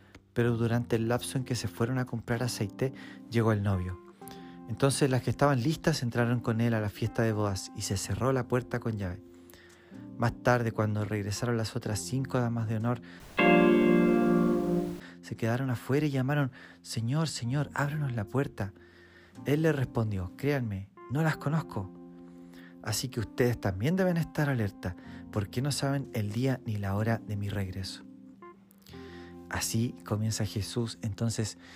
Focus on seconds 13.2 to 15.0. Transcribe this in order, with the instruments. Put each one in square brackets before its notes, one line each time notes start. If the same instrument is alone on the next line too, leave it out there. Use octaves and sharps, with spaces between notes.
[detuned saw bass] F3 [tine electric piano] G3 D4 F4 [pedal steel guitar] A#3 C5 C#5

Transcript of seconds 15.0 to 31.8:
se quedaron afuera y llamaron, Señor, Señor, ábranos la puerta. Él les respondió, créanme, no las conozco. Así que ustedes también deben estar alerta, porque no saben el día ni la hora de mi regreso. Así comienza Jesús entonces